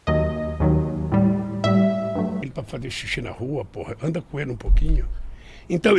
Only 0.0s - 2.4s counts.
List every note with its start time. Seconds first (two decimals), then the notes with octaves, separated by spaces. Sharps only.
0.07 D#2 D#3 F#3 D#5
0.60 D#2 D#3 F#3
1.12 A2 G3
1.64 A2 G3 E5
2.15 G2 F#3 A3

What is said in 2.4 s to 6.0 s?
ele para fazer xixi na rua, porra, anda com ele um pouquinho. Então